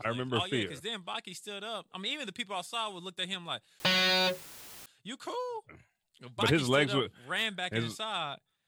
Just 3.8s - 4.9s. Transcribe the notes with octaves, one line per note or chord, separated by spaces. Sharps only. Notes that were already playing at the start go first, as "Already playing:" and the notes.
F#3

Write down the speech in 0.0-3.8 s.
I remember oh, fear. because then Baki stood up. I mean, even the people outside would looked at him like,